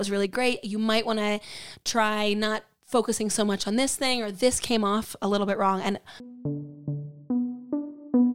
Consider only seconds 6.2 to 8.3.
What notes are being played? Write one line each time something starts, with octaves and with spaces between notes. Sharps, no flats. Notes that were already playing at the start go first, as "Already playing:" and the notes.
Already playing: B3
D3
D3
B3
D4
B3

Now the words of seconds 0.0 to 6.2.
was really great. You might want to try not focusing so much on this thing or this came off a little bit wrong. And